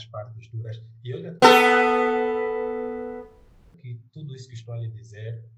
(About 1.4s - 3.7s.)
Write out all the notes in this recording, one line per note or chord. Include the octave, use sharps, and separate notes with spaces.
B3 A4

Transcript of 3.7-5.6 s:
que tudo isso que estou a lhe dizer